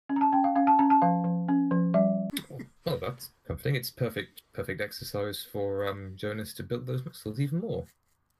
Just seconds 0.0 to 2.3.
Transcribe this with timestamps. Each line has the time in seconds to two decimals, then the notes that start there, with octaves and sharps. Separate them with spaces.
0.09 C#4
0.16 A#5
0.21 A5
0.33 C#4 G5
0.44 F5
0.55 C#4 F5
0.67 A5
0.79 C#4 A#5
0.90 A5
1.02 F3 F5
1.24 F3
1.48 C#4
1.71 F3
1.94 G3 E5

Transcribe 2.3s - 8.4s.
Well, that's comforting. It's perfect, perfect exercise for um, Jonas to build those muscles even more.